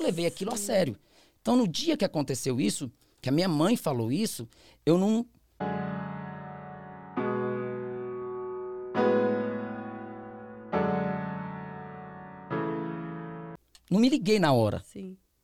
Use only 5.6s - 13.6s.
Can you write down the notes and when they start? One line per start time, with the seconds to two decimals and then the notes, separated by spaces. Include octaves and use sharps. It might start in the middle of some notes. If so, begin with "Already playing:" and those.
Already playing: F#2 D3 G#3 D4 G#4
7.17 B2 G#3 B3
8.95 A2 G#3 B3 F#4 B4
10.72 F#2 D3 G#3 D4 A4
12.51 C#3 E3 A3